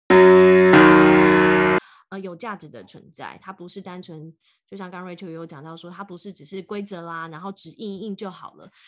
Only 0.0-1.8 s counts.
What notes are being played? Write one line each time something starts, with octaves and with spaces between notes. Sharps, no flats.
F#2 F#3
D#2 D#3